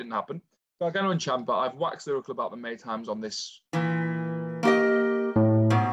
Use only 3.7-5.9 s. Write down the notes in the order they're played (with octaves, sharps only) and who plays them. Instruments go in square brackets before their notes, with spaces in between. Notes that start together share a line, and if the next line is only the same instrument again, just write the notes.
[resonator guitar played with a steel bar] A#2 E3
A#3 G4 D#5
[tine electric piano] A2
[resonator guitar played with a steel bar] G#2 B2